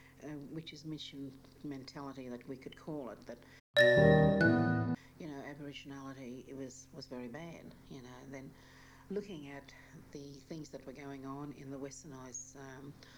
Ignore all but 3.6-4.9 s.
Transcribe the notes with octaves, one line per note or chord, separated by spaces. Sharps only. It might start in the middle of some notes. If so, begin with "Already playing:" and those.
B2 D5 A6 A#6
D#2 D#3 G3 C#4
A2 E3 B3 F#6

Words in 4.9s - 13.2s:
you know Aboriginality it was was very bad, you know. Then looking at the things that were going on in the westernised um,